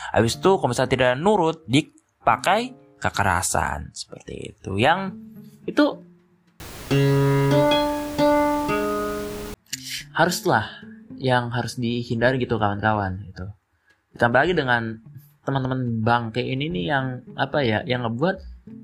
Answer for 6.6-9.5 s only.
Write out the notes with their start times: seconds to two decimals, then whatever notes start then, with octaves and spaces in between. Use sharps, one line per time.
6.91 C#3
7.51 D4
7.71 G#5
8.18 D4
8.68 G#3